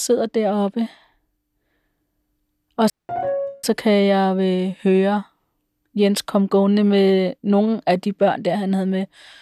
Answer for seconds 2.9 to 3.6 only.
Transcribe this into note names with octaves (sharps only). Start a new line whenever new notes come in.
F5
F#5
C#5